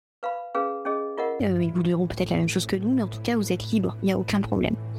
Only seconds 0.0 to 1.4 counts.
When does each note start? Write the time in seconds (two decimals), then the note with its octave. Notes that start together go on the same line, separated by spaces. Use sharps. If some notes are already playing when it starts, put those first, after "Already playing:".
0.23 B4 F5 B5
0.55 C#4 G#4 B4 F5
0.85 C#4 G#4 D#5
1.17 F4 A#4 D#5 F#5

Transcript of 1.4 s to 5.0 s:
Euh, ils vous diront peut-être la même chose que nous, mais en tout cas vous êtes libre, il n'y a aucun problème.